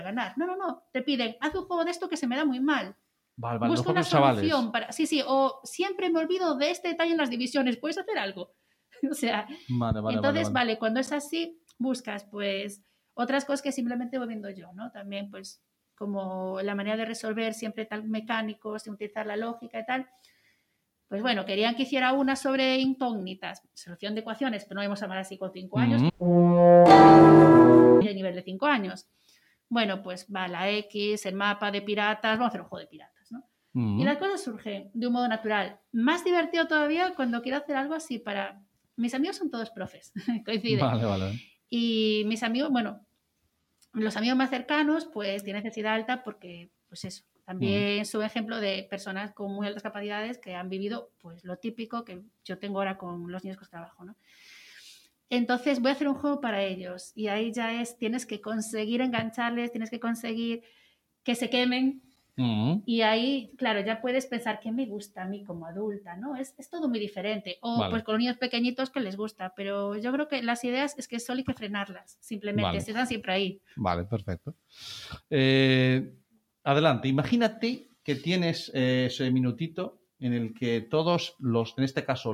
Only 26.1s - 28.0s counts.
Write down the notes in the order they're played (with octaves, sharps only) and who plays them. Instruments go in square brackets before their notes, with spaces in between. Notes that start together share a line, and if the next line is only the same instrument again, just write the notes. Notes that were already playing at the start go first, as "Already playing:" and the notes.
[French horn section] F3
[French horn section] D#2 A2 D#3 [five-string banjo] F#3 G3 G4 [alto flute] E4
[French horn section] B2